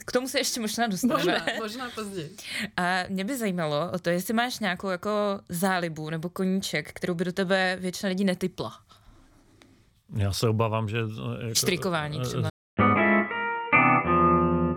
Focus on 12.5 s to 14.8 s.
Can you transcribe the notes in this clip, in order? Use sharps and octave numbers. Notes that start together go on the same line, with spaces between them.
G#2 G3 B3
G#3 C#4 E4 F4 A4 E5
A#4
C3 E3 B3 D4
E2 F3